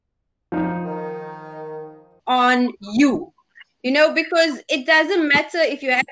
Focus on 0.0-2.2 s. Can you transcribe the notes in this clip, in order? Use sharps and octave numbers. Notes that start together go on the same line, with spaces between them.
F3 D#4
D#3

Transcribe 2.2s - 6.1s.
on you. You know, because it doesn't matter if you have